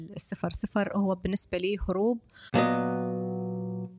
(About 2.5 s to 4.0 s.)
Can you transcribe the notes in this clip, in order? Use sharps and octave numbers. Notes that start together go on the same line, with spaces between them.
A#2 F#3 B3 D#5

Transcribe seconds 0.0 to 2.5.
السفر، السفر هو بالنسبة لي هروب